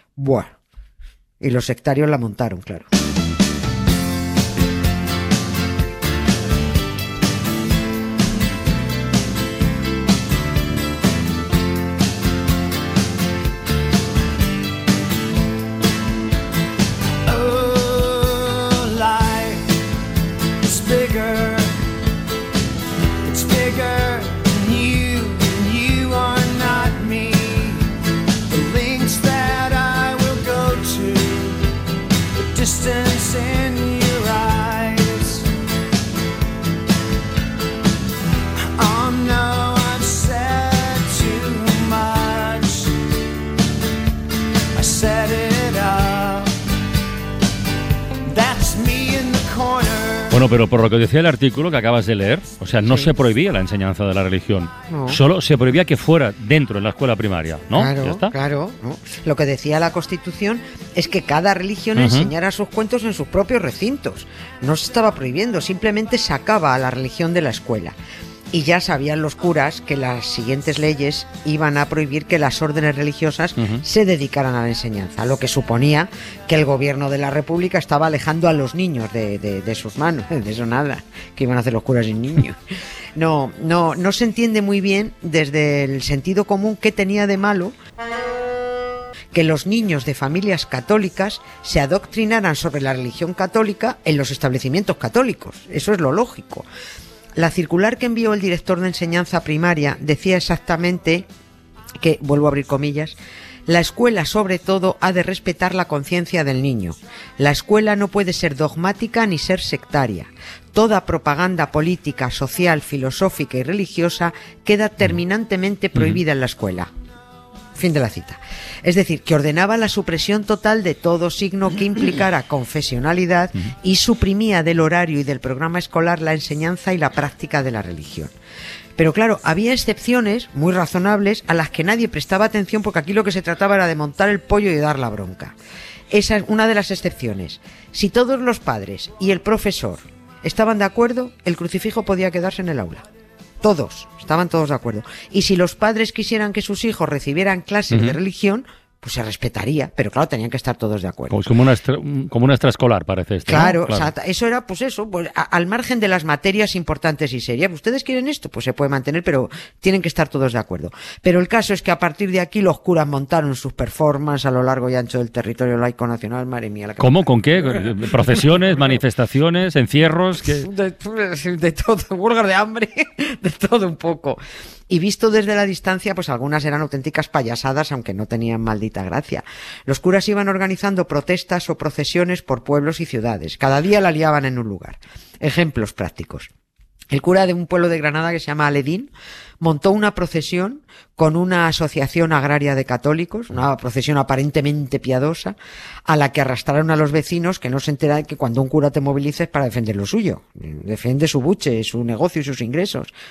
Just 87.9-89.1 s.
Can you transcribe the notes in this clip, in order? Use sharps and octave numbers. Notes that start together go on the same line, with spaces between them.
A#3
A#3
B3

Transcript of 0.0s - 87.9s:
Bueno. Y los sectarios la montaron, claro. Bueno, pero por lo que decía el artículo que acabas de leer, o sea, no Sí. se prohibía la enseñanza de la religión, No. solo se prohibía que fuera dentro de la escuela primaria, ¿no? Claro, ¿Ya está? claro. ¿no? Lo que decía la Constitución es que cada religión enseñara sus cuentos en sus propios recintos. No se estaba prohibiendo, simplemente sacaba a la religión de la escuela. Y ya sabían los curas que las siguientes leyes iban a prohibir que las órdenes religiosas se dedicaran a la enseñanza, lo que suponía que el gobierno de la República estaba alejando a los niños de, de- de sus manos. De eso nada, que iban a hacer los curas sin niños. No, no, no se entiende muy bien desde el sentido común qué tenía de malo